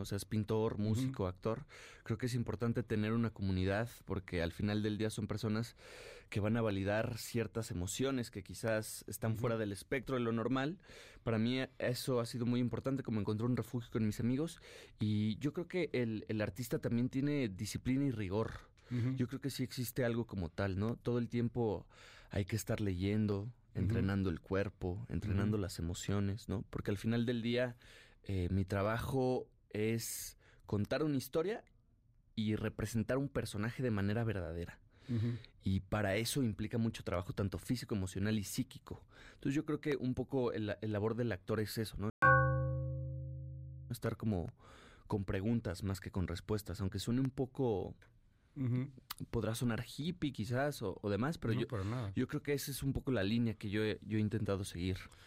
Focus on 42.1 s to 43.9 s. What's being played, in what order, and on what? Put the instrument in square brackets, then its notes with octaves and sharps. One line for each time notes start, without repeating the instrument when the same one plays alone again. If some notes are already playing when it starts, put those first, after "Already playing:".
[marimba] D#2 C3 C#6 F#6 G6